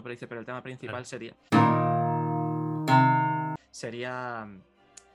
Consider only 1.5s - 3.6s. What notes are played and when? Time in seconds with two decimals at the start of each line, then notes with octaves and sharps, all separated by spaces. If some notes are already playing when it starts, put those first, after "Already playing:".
1.52 A#2 D#3 A#3 D#4 A#4
2.88 C3